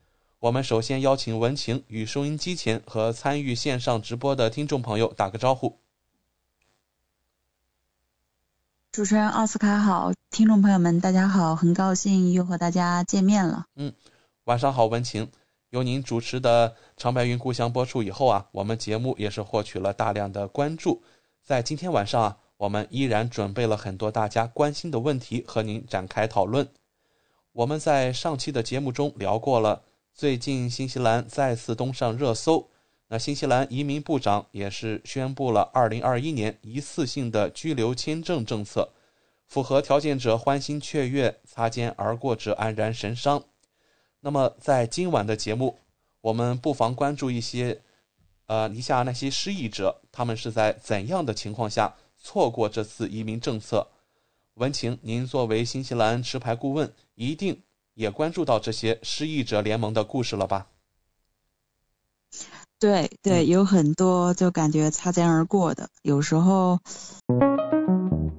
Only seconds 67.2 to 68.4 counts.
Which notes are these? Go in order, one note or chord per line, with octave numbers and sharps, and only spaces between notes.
B2
C#4
D#5
D#4
F#3
D#2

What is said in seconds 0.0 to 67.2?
我们首先邀请文晴与收音机前和参与线上直播的听众朋友打个招呼。主持人奥斯卡好，听众朋友们大家好，很高兴又和大家见面了。嗯，晚上好，文晴。由您主持的《长白云故乡》播出以后啊，我们节目也是获取了大量的关注。在今天晚上啊，我们依然准备了很多大家关心的问题和您展开讨论。我们在上期的节目中聊过了。最近，新西兰再次登上热搜。那新西兰移民部长也是宣布了2021年一次性的居留签证政策，符合条件者欢欣雀跃，擦肩而过者黯然神伤。那么，在今晚的节目，我们不妨关注一些，呃，以下那些失意者，他们是在怎样的情况下错过这次移民政策？文晴，您作为新西兰持牌顾问，一定。也关注到这些失意者联盟的故事了吧？对对，有很多就感觉擦肩而过的。有时候，